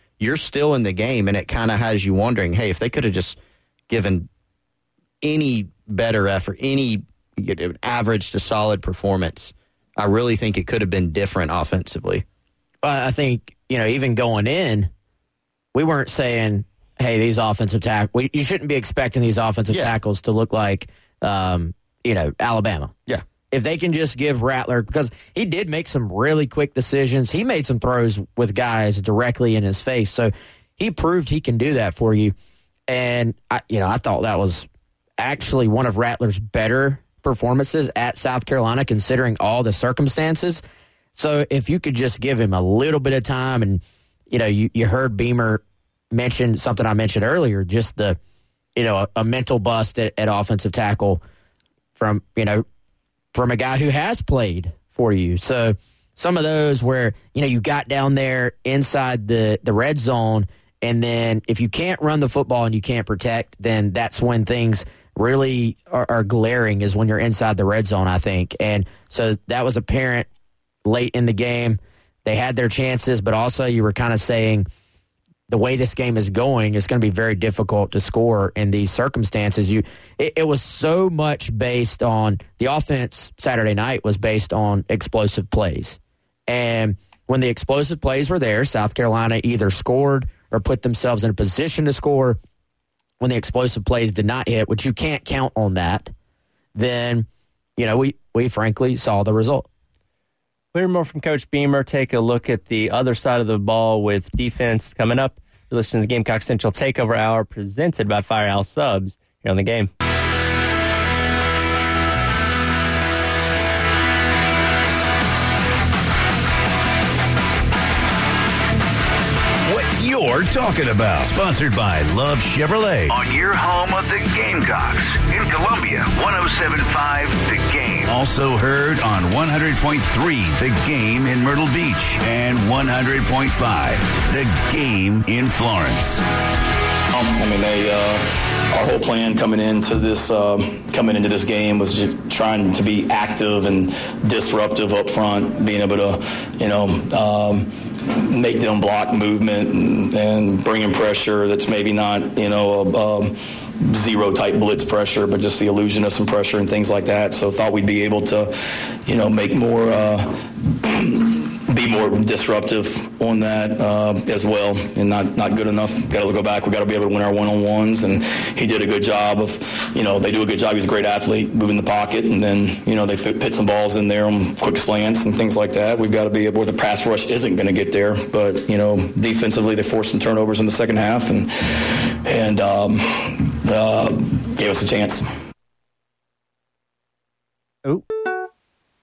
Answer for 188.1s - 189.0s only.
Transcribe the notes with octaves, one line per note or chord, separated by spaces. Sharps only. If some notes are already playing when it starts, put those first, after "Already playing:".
Already playing: A4
F#4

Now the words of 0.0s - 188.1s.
you're still in the game, and it kind of has you wondering, hey, if they could have just given any better effort, any you know, average to solid performance, I really think it could have been different offensively. I think you know even going in, we weren't saying, "Hey, these offensive tackles." You shouldn't be expecting these offensive yeah. tackles to look like, um, you know, Alabama. Yeah. If they can just give Rattler, because he did make some really quick decisions. He made some throws with guys directly in his face. So he proved he can do that for you. And I, you know, I thought that was actually one of Rattler's better performances at South Carolina, considering all the circumstances. So if you could just give him a little bit of time, and you know, you, you heard Beamer mention something I mentioned earlier, just the you know a, a mental bust at, at offensive tackle from you know from a guy who has played for you. So some of those where you know you got down there inside the the red zone and then if you can't run the football and you can't protect then that's when things really are, are, glaring is when you're inside the red zone, I think. And so that was apparent late in the game. They had their chances, but also you were kind of saying the way this game is going, it's going to be very difficult to score in these circumstances. You, it, it was so much based on the offense Saturday night was based on explosive plays. And when the explosive plays were there, South Carolina either scored or put themselves in a position to score when the explosive plays did not hit, which you can't count on that, then, you know, we, we frankly saw the result. Hear more from Coach Beamer. Take a look at the other side of the ball with defense coming up. You're listening to the Gamecock Central Takeover Hour presented by Firehouse Subs here on the game. You're talking about. Sponsored by Love Chevrolet. On your home of the Gamecocks. In Columbia, 1075 The Game. Also heard on 100.3 The Game in Myrtle Beach and 100.5 The Game in Florence. Um, I mean, they, uh, our whole plan coming into this uh, coming into this game was just trying to be active and disruptive up front, being able to, you know, um, make them block movement and, and bringing pressure that's maybe not, you know, a, a zero type blitz pressure, but just the illusion of some pressure and things like that. So thought we'd be able to, you know, make more. Uh, be more disruptive on that uh, as well, and not not good enough. Got to go back. We got to be able to win our one on ones, and he did a good job of, you know, they do a good job. He's a great athlete, moving the pocket, and then you know they put some balls in there on quick slants and things like that. We've got to be able. The pass rush isn't going to get there, but you know, defensively they forced some turnovers in the second half, and and um, uh, gave us a chance. Oh,